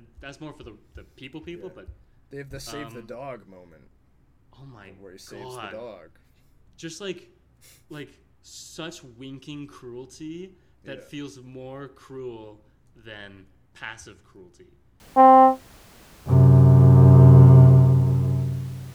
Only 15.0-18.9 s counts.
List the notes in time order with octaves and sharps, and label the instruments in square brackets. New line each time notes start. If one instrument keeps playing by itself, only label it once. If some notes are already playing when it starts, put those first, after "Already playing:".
[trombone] C4
[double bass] F#2 C3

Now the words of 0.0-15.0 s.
that's more for the the people people. Yeah. But They have the save the Um, dog moment oh my where he god, saves the dog. just like like such winking cruelty that Yeah. feels more cruel than passive cruelty